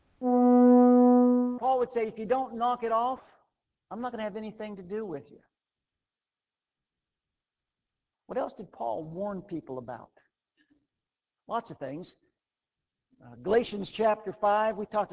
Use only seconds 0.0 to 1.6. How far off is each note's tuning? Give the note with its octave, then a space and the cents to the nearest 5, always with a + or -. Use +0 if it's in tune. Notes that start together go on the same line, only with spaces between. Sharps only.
B3 +0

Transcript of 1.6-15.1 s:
Paul would say, if you don't knock it off, I'm not going to have anything to do with you. What else did Paul warn people about? Lots of things. Uh, Galatians chapter 5, we talked